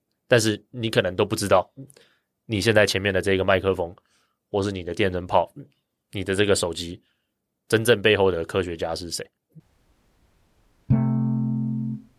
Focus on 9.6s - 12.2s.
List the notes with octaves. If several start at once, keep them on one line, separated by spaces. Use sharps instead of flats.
C3 A3